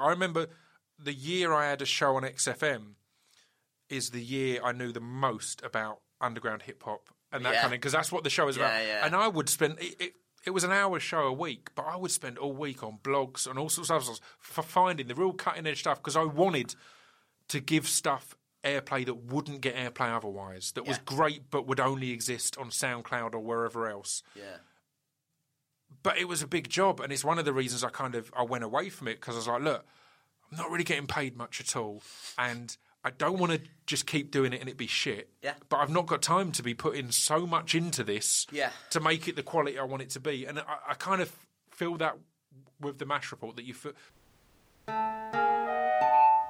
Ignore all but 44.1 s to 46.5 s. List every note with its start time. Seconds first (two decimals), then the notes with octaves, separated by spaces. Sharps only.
44.88 A3
45.33 A#3 G#4 G#5
45.67 D#5 F#5
46.01 A5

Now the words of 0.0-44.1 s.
I remember the year I had a show on XFM is the year I knew the most about underground hip hop and that Yeah. kind of because that's what the show is about. Yeah, yeah. And I would spend it, it. It was an hour show a week, but I would spend all week on blogs and all sorts of stuff for finding the real cutting edge stuff because I wanted to give stuff airplay that wouldn't get airplay otherwise. That was great, but would only exist on SoundCloud or wherever else Yeah. but it was a big job, and it's one of the reasons I kind of I went away from it because I was like, look, I'm not really getting paid much at all, and I don't want to just keep doing it and it be shit. Yeah. But I've not got time to be putting so much into this. Yeah. To make it the quality I want it to be, and I, I kind of feel that with the Mash Report that you f-